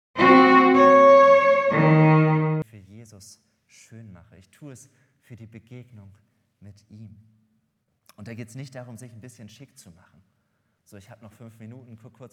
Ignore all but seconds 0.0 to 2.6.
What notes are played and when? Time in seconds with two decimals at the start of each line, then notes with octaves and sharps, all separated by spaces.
0.16 C4 F#4
0.74 C#5
1.71 D#3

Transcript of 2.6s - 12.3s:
für Jesus schön mache. Ich tue es für die Begegnung mit ihm. Und da geht es nicht darum, sich ein bisschen schick zu machen. So, ich habe noch fünf Minuten, guck kurz